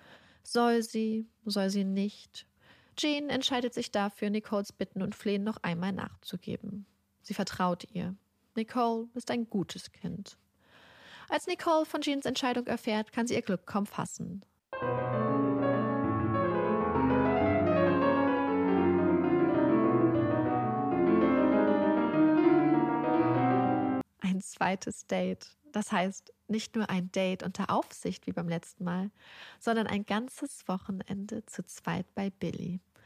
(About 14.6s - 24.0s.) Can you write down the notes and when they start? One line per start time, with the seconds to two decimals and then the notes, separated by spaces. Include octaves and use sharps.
14.73 C5
14.82 B2 B4
14.97 B2 C5
15.13 A3 D5
15.28 C#3
15.43 G3
15.58 B2 C#5
15.73 A3 D5
15.89 C#4
16.04 A2
16.20 A2
16.34 F3 C#5
16.44 C5
16.50 G#3 B4
16.65 A3
16.81 E2
16.95 C3 A#4
17.10 G#3 B4
17.25 B3 E5
17.36 G2 F5
17.46 E5
17.57 F3
17.66 D#5
17.72 F3 C#5
17.86 C#3 C5
18.01 A#3 C#5
18.16 C#4 C#5
18.27 B4
18.33 C#4
18.47 F#2 A4
18.62 F#2
18.68 G4
18.77 A#3 F4
18.93 F3 D#4
19.08 C4 E4
19.23 D3 F4
19.38 G3 E4
19.48 D4
19.54 C3 D#4
19.69 A3 E4
19.84 B2 F4
19.99 E3 E4
20.14 A2 D4
20.30 B2 D#4
20.45 B2 F#4
20.61 A3
20.75 C#3
20.91 F2 F4
21.06 A3 E4
21.21 C4 D4
21.36 G3 D#4
21.52 G#3 D#4
21.66 G#3 D4
21.82 G3 D#4
21.97 A#3
22.13 D#3 D#4
22.27 D#3 D#4
22.37 F4
22.43 D3 E4
22.58 D3 E4
22.74 A#3
22.89 A#3
23.03 B3 D#4
23.14 E4
23.20 B2
23.34 C4 F#4
23.50 G3 G4
23.65 G#2
23.80 C4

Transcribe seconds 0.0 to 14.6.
Soll sie, soll sie nicht? Jean entscheidet sich dafür, Nicoles Bitten und Flehen noch einmal nachzugeben. Sie vertraut ihr. Nicole ist ein gutes Kind. Als Nicole von Jeans Entscheidung erfährt, kann sie ihr Glück kaum fassen.